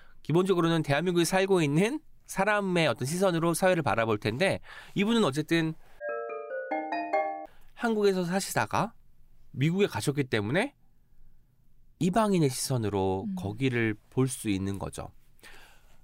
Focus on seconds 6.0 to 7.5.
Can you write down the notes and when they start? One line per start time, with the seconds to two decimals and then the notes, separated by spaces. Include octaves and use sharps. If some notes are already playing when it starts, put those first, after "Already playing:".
Already playing: D5 F5
6.09 A#4
6.29 A4
6.50 C5
6.71 D#4 D#5 G5
6.92 D#4 F5 A5
7.13 G4 D#5 G5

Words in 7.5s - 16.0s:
한국에서 사시다가 미국에 가셨기 때문에 이방인의 시선으로 음. 거기를 볼 수 있는 거죠.